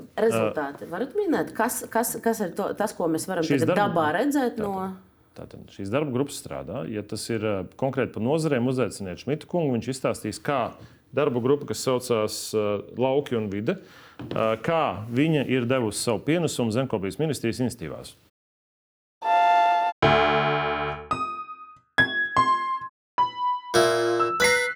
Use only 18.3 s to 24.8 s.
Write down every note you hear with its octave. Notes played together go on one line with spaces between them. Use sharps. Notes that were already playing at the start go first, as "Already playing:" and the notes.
F5 A5
D2
D#6
G#6
C6
B5
A#2 E4 F4
E6
B4 A#5 F#6 B6 C7